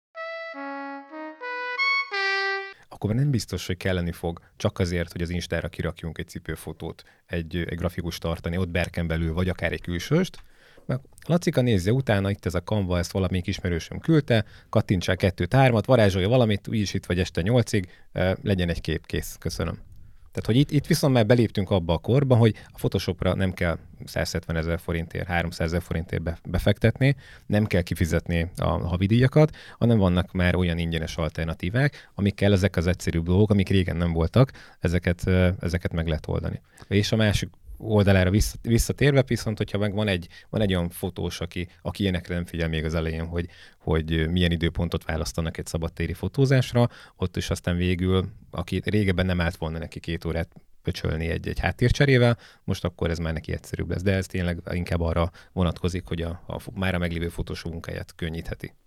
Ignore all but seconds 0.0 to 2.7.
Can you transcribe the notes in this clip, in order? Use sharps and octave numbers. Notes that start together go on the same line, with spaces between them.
E5
C#4
D#4
B4
C#6
G4